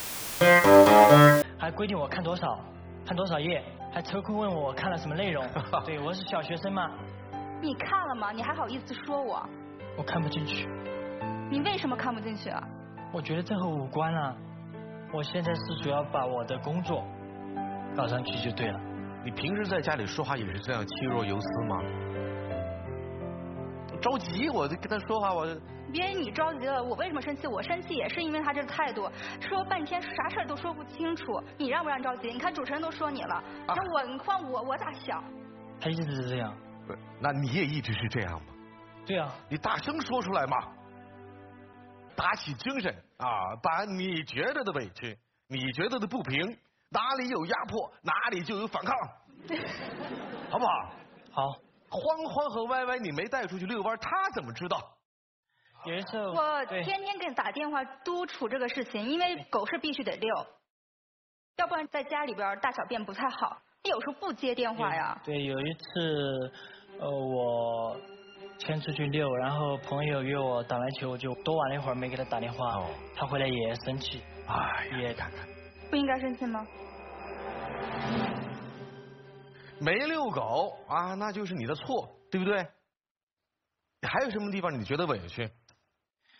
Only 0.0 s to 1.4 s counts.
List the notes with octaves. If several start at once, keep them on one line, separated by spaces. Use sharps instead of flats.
F3
G2
G#2
D3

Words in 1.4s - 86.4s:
还规定我看多少，看多少页，还抽空问我看了什么内容。对，我是小学生嘛。你看了吗？你还好意思说我？我看不进去。你为什么看不进去啊？我觉得这和无关啊，我现在是主要把我的工作搞上去就对了。你平时在家里说话也是这样气若游丝吗？着急，我就跟他说话，我。别你着急了，我为什么生气？我生气也是因为他这个态度，说半天啥事儿都说不清楚。你让不让着急？你看主持人都说你了，那我你换我我咋想？他一直是这样。对，那你也一直是这样吗？对啊。你大声说出来嘛。打起精神啊！把你觉得的委屈、你觉得的不平，哪里有压迫，哪里就有反抗，好不好？好。欢欢和歪歪，你没带出去遛弯，他怎么知道？有一次，我天天给你打电话督促这个事情，因为狗是必须得遛，要不然在家里边大小便不太好。你有时候不接电话呀。对，有一次，呃，我。牵出去遛，然后朋友约我打篮球，我就多玩了一会儿，没给他打电话。他回来也生气，哎，也看看，不应该生气吗？没遛狗啊，那就是你的错，对不对？还有什么地方你觉得委屈？